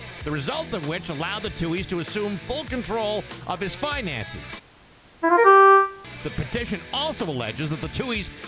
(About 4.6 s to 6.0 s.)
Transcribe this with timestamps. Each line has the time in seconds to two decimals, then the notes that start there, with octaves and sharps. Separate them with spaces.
5.23 E4
5.30 F4
5.37 A#4
5.45 G4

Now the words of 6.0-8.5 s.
The petition also alleges that the Tuohys